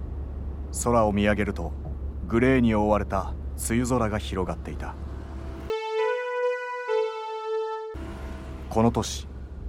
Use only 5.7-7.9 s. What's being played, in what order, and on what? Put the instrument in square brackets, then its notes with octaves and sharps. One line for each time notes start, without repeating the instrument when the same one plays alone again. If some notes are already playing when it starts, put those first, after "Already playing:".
Already playing: [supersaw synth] A4
B4
B4
A4